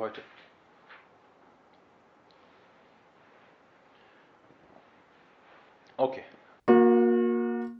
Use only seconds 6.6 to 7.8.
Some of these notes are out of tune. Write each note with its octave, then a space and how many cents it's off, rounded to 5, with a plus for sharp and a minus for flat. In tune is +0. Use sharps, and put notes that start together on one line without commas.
A#3 +15 F#4 -35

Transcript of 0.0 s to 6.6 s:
heute? Okay.